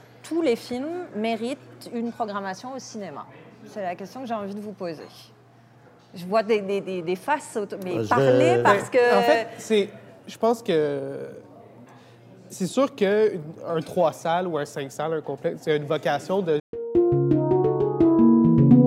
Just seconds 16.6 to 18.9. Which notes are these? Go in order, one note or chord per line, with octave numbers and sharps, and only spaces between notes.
A#4
F4
C#3
D#4
F#4
A4
G#4
E4
A#3
E3
C#3
B3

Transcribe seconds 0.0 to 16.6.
tous les films méritent une programmation au cinéma C'est la question que j'ai envie de vous poser. Je vois des, des, des, des faces, mais je parlez vais- parce que... En fait, c'est, je pense que c'est sûr qu'un 3 salles ou un 5 salles, un complexe, c'est une vocation de